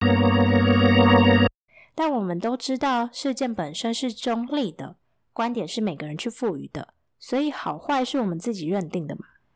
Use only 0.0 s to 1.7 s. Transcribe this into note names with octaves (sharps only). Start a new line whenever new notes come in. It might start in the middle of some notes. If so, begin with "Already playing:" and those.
G2 A#3 B3 C#5 A#5